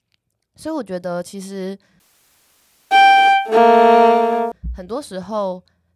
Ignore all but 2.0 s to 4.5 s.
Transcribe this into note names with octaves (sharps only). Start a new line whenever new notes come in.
G5
A3 A#3